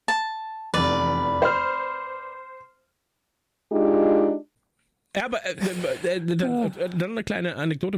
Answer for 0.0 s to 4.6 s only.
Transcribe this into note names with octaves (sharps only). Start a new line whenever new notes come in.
A5
F1 E2 B4 D5
C5 F6
G#3 D4 D#4 F4 G4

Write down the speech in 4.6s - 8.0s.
ja, aber äh, äh, äh, dann, äh, dann eine kleine Anekdote.